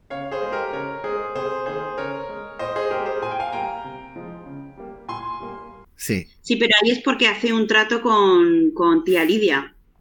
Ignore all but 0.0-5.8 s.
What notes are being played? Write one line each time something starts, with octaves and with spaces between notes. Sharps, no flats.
C#3 C#5 F5
G#4 C5
G#3
G4 A#4
C#3 A#4 C#5
G#3 G#4 C5
C3 G#4 C5
D#3 A#3 G#4 C5
C#3 A#4 C#5
G#3
A#2 C5 D#5
G#4 C5
G#3 G4 A#4
G#4 C5
A#2 G#5
G5
F5 G#5
G3 A#3 G5 A#5
C3
F3 G#3
C#3
G3 A#3
A#2 G#5 C6
G3 A#3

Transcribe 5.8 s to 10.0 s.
Sí. Sí, pero ahí es porque hace un trato con, con tía Lidia.